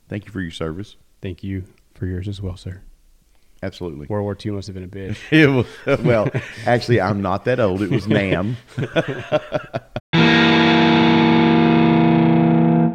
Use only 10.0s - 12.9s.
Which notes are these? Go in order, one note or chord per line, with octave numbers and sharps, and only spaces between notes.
E3 A#3